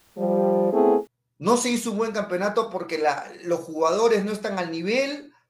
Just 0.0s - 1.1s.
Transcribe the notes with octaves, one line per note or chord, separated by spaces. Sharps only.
F3 G3
A3 B3 C4 E4 G#4